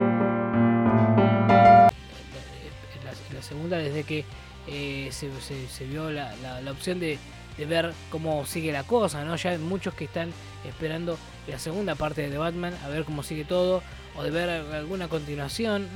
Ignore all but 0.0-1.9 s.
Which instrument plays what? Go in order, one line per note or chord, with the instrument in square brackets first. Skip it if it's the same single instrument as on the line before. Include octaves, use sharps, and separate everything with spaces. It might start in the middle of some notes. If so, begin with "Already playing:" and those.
Already playing: [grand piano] A#2 G3 C5
G3
A#2
A2
G3
G3 F5
F5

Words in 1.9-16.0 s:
la, segunda desde que se, vio la, opción de, de, ver cómo sigue la cosa, ¿no? Ya hay muchos que están esperando la segunda parte de The Batman, a ver cómo sigue todo, o de ver alguna continuación.